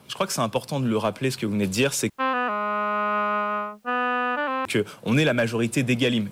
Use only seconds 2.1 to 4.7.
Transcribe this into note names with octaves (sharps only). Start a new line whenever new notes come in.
C4
B3
G#3
B3
D4
C4